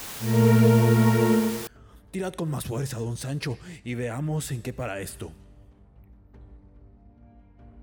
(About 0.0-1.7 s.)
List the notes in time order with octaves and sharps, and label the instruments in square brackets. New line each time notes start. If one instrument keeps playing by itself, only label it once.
[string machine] A#2 A3 A#4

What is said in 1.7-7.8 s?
Tirad con más fuerza, don Sancho, y veamos en qué para esto.